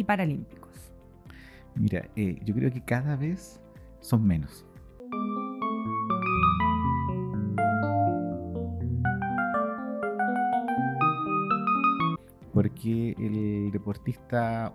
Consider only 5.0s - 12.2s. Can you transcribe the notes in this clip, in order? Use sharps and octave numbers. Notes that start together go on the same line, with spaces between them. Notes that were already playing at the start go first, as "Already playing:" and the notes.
Already playing: B3
G#3 D6
C4
A3 C#6
A2
F#3 D6
D6
D#6
E2
D#6
A3 B5
C3
F#3
G#2
A3 F5
D4
F3
F2
A#3
B2
G3 F#5
G5
B3
F5
A3 D5
C4
G#3 F5
F#5
B3
F#5
A#3 F#5
G5
C3
D#3 D#6
G3
A#3 E6
D#6
C#4
D#6
E3 C#6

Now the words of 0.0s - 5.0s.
paralímpicos? Mira, eh, yo creo que cada vez son menos,